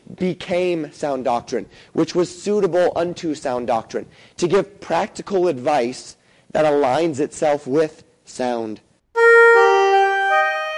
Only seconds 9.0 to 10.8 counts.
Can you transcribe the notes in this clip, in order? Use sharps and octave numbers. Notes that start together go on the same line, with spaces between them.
A#4
G4
G5
D#5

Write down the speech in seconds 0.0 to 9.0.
became sound doctrine, which was suitable unto sound doctrine, to give practical advice that aligns itself with sound